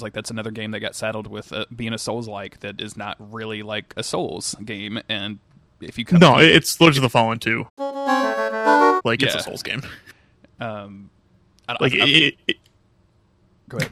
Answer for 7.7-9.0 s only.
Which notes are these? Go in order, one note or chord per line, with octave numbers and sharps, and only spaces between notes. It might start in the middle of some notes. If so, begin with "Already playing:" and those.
C#4
C#4
C4 C#5
A3
A3
A3
D4 B4
F#4 A#4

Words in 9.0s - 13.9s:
Like yeah. it's a Souls game. Um, I, like I, it, it, Go ahead.